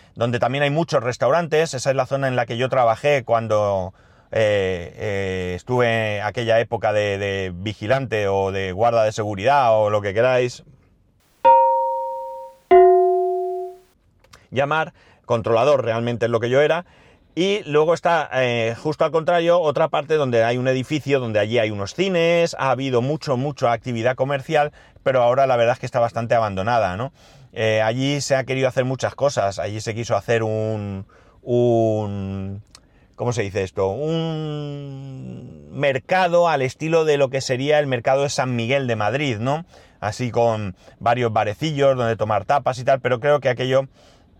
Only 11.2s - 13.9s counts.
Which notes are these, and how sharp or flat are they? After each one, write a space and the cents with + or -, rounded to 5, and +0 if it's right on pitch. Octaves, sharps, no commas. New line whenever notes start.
C5 +25 A#5 +0
F#4 +0 F5 +0